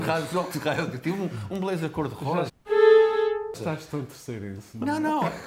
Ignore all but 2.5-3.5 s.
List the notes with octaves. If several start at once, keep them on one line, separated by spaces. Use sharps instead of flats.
G#4 A4